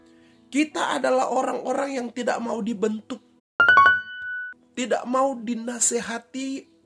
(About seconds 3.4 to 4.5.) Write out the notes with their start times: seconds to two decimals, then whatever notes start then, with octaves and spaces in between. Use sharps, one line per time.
3.60 F6
3.68 F#6
3.77 C#6
3.86 F#6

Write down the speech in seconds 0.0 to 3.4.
kita adalah orang-orang yang tidak mau dibentuk,